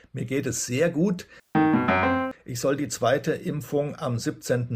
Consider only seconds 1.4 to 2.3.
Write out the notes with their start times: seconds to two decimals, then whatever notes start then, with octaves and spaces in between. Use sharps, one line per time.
1.55 D#3
1.73 B2
1.88 F#2
2.03 C4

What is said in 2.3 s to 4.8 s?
Ich soll die zweite Impfung am 17.